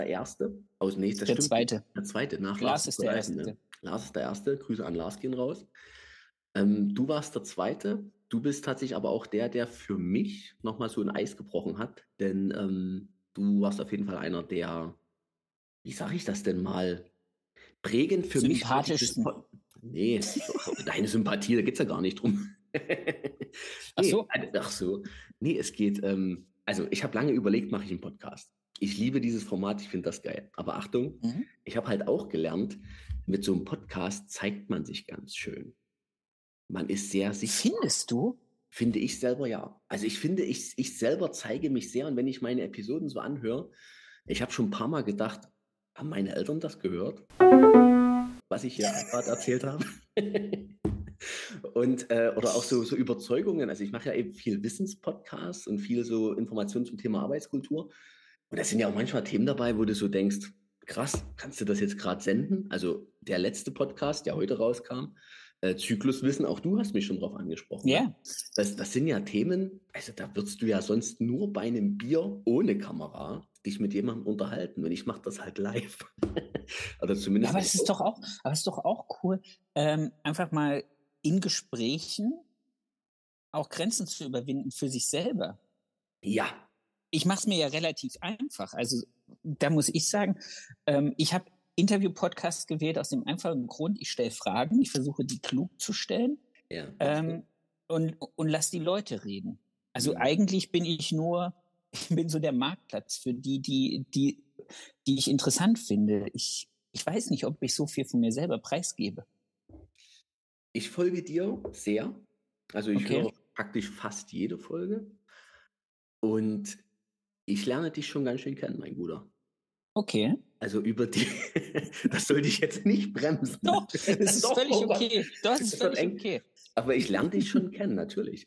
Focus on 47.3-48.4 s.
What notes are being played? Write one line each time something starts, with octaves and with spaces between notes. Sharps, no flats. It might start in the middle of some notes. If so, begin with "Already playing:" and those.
F#4
C4
A4
B3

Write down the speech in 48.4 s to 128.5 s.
was ich hier gerade erzählt habe? und äh, oder auch so, so Überzeugungen. Also ich mache ja eben viel Wissenspodcasts und viel so Informationen zum Thema Arbeitskultur. Und da sind ja auch manchmal Themen dabei, wo du so denkst, krass, kannst du das jetzt gerade senden? Also der letzte Podcast, der heute rauskam, äh, Zykluswissen, auch du hast mich schon drauf angesprochen. Ja. Ne? Das, das sind ja Themen, also da würdest du ja sonst nur bei einem Bier ohne Kamera dich mit jemandem unterhalten. Und ich mache das halt live. Oder zumindest. Aber es ist doch auch, aber es ist doch auch cool, ähm, einfach mal in Gesprächen auch Grenzen zu überwinden für sich selber. Ja. Ich mache es mir ja relativ einfach. Also da muss ich sagen, ähm, ich habe Interview-Podcast gewählt aus dem einfachen Grund, ich stelle Fragen, ich versuche die klug zu stellen ja, ähm, und, und lass die Leute reden. Also mhm. eigentlich bin ich nur, ich bin so der Marktplatz für die, die, die, die ich interessant finde. Ich, ich weiß nicht, ob ich so viel von mir selber preisgebe. Ich folge dir sehr. Also ich okay. höre praktisch fast jede Folge. Und ich lerne dich schon ganz schön kennen, mein Bruder. Okay. Also über die, das sollte ich jetzt nicht bremsen. Doch, das ist Doch, völlig okay. Das ist völlig okay. Aber ich lerne dich schon kennen, natürlich.